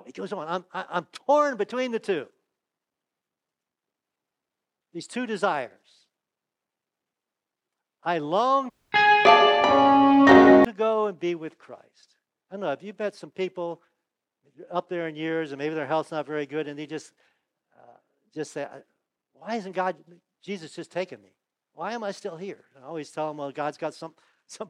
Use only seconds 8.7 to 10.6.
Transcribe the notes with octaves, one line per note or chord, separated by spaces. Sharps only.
G#4 G#5
G#4 D5 F5 A5
C#4 B5
D#3 G#3 A#3 D#4 F#4 A#6